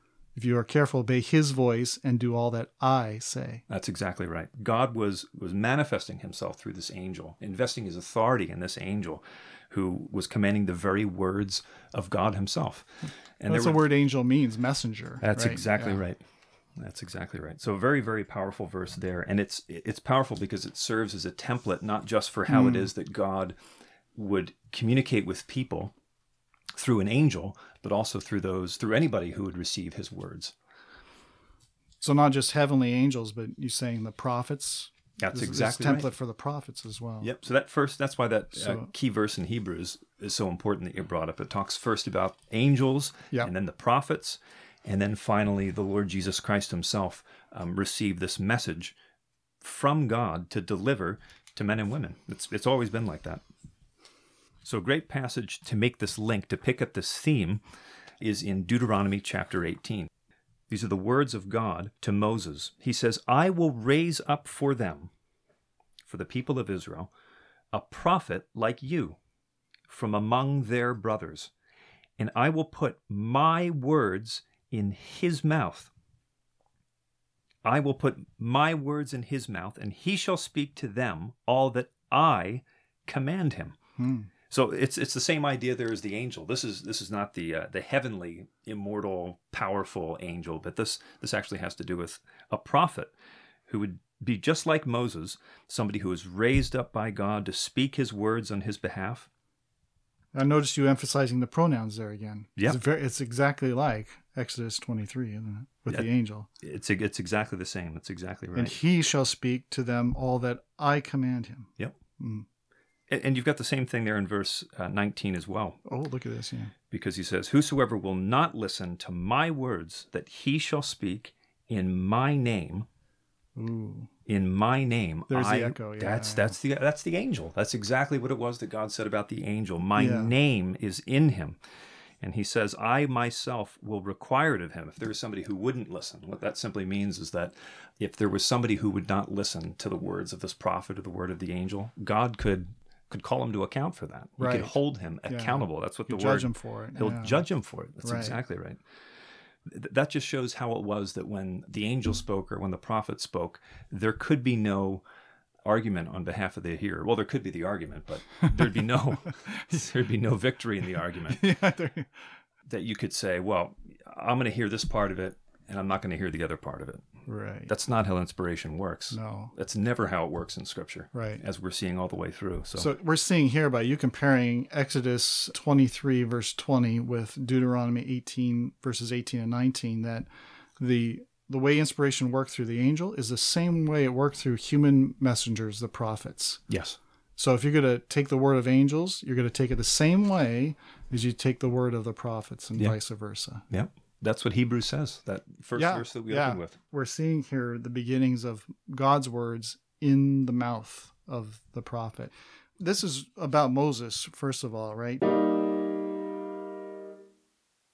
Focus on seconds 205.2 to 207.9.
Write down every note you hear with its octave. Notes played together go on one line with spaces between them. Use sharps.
G3 A#3 D#4